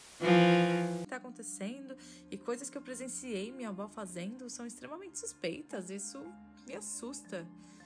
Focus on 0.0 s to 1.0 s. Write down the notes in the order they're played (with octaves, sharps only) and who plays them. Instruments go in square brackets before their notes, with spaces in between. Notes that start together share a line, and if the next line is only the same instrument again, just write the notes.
[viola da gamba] E3 F3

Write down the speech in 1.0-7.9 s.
tá acontecendo e coisas que eu presenciei minha avó fazendo são extremamente suspeitas. Isso me assusta.